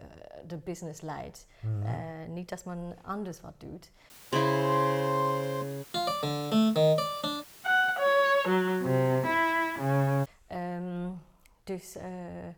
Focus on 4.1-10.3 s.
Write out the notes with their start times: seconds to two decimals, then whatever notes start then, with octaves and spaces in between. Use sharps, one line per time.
4.33 C#3 E4 C5 C6
5.94 F4
6.07 D5
6.23 D3
6.52 A3
6.76 D#3
6.98 D5
7.24 D4
7.65 F#5
7.99 C#5
8.48 F#3
8.82 C3
9.25 E4
9.79 C#3